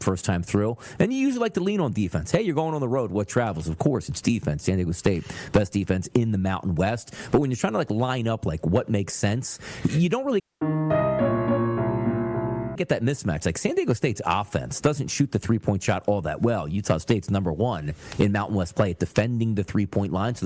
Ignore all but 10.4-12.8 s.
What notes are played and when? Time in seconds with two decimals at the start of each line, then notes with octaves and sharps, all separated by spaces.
10.61 D#3
10.90 C2 D#5
11.19 A#2 C#5
11.47 A#2 C#5
11.77 C2
12.05 A#2
12.34 C2